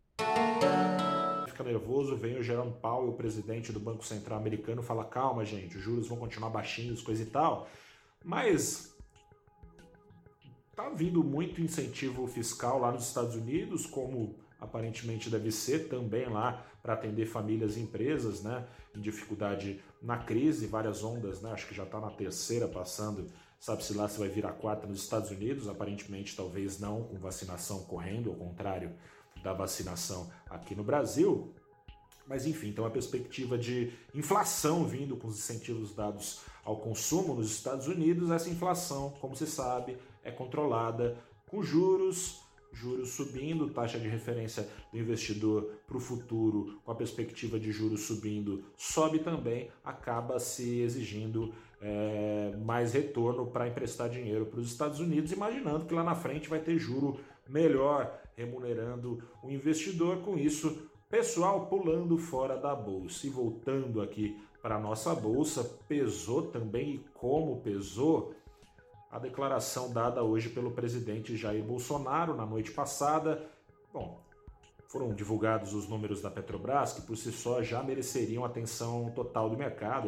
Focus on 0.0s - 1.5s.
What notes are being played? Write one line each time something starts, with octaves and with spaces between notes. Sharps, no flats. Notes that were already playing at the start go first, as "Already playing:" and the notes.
A3 F#4
A#3
D3 F#3
E4